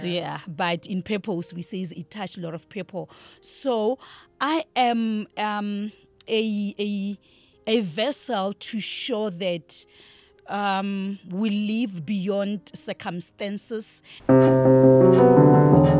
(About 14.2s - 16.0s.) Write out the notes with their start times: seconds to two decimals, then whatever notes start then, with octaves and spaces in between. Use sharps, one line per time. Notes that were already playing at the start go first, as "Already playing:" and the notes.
14.29 C3
14.47 C3
14.65 C3
14.83 C3
15.01 F#3
15.18 B3
15.36 D3
15.54 D3
15.73 E1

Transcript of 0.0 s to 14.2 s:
Yeah, but in purpose, we says it touched a lot of people. So I am um, a, a, a vessel to show that um, we live beyond circumstances